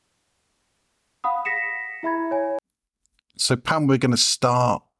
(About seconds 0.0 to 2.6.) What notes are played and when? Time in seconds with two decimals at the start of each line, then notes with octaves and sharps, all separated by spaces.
1.24 F5 F#5 B5 D#6
1.45 A#6 B6 C#7 E7
2.03 E4 E5 B5 G#6
2.31 C#5 G#5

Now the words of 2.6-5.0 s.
So, Pam, we're going to start